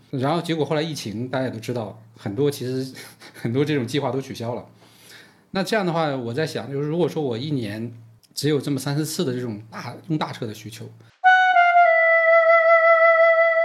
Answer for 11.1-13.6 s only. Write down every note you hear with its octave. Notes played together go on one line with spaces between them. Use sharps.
F#5
F5
F5
E5